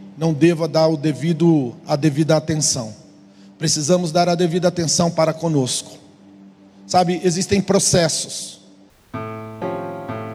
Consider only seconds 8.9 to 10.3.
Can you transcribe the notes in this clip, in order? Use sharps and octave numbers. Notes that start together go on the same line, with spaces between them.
A2
F3 C#4 G4
A2